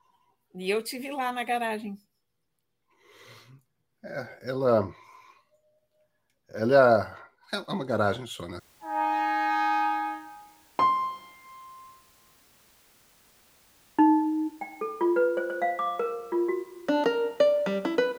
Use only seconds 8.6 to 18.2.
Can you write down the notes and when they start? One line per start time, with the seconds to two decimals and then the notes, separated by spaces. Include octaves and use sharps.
8.83 D#4 G#5
10.79 C6
13.99 D#4
14.61 G5
14.81 A4
15.01 F4
15.16 B4
15.37 C5
15.50 C5
15.62 F5
15.79 D6
15.99 A#4
16.32 F4
16.48 F#4
16.88 D4
17.06 A#4
17.40 D5
17.66 G3
17.85 E4
17.98 B4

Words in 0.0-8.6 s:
E eu tive lá na garagem. É, ela, ela é uma garagem só, né?